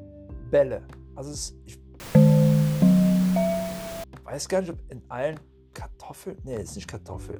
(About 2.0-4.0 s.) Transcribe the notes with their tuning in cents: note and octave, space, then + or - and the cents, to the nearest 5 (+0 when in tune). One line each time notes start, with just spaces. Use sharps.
D#3 -35
F#3 -10
E5 +20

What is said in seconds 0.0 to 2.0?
Bälle. Also es, ich